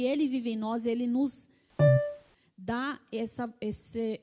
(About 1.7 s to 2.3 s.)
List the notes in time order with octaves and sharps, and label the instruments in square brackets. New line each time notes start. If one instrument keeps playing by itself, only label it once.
[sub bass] D3 [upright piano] D5
[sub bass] C3